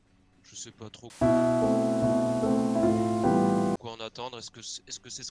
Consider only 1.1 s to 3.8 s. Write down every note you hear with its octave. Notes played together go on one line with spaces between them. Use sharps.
B2 E4
A3 C4
B2 E4
A3 C4
E4
A2 F4
E3 G3 B3 G4